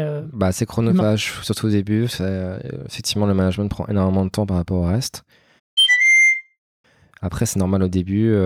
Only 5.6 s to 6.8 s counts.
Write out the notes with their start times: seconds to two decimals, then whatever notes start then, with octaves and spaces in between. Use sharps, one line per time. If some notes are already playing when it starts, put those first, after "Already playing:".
5.78 G7
5.89 B6
6.00 C7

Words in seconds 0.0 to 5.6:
euh, Bah, c'est chronophage, surtout au début. Effectivement, le management prend énormément de temps par rapport au reste.